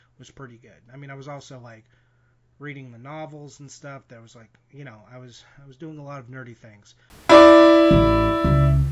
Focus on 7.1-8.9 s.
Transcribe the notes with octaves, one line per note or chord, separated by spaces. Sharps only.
E4 D5 D6
A1
C#2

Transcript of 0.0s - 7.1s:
was pretty good. I mean, I was also like reading the novels and stuff. There was like, you know, I was I was doing a lot of nerdy things.